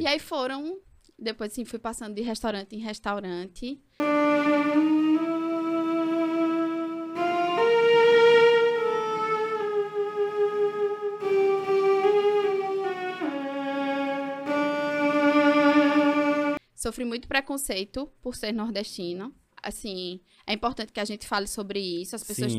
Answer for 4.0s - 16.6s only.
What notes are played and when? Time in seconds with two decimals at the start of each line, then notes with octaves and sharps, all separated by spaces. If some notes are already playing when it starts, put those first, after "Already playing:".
Already playing: D4
4.73 D#4
5.14 E4
7.16 F4
7.57 A#4
8.78 A4
9.60 G#4
11.22 G4
11.62 G4
12.03 G#4
12.44 G4
12.84 F#4
13.25 C#4
14.46 D4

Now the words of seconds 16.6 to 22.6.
Sofri muito preconceito por ser nordestina. Assim, é importante que a gente fale sobre isso. As pessoas Sim.